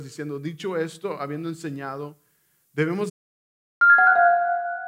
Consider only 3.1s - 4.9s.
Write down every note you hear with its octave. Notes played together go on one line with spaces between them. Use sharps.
F6
G#6
F#5
F#6
F5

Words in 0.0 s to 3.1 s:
diciendo, dicho esto, habiendo enseñado, debemos